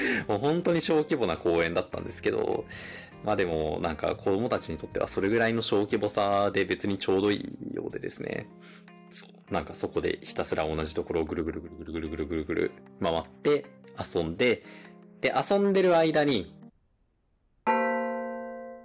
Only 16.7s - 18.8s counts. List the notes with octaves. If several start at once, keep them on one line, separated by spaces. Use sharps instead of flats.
A#3 G4 B4 C5 A5 B6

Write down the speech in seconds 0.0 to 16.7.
もう本当に小規模な公園だったんですけど、まあでも、なんか子供たちにとってはそれぐらいの小規模さで別にちょうどいいようでですね。そう。なんかそこでひたすら同じところをぐるぐるぐるぐるぐるぐるぐるぐる回って遊んで、で、遊んでる間に、